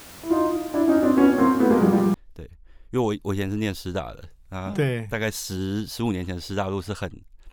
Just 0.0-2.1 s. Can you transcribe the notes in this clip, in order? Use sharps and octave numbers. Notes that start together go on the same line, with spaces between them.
E4
D#4 F4
D4 E4
C#4 D#4
C4 D4
B3 C#4
A#3 C4
A3 B3
G#3 A#3
F3 G3
F3 G3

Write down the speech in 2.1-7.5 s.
对，因为我我以前是念师大的啊，对。大概十十五年前，师大路是很